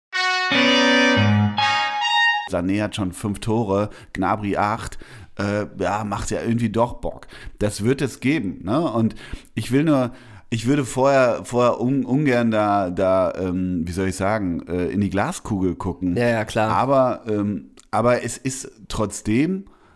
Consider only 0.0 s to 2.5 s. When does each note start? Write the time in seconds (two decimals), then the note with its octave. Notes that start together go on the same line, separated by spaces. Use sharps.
0.14 F#4
0.52 B3 C#4 D#4 D5
1.17 G#2
1.58 C#4 D#4 G#5
2.02 A#5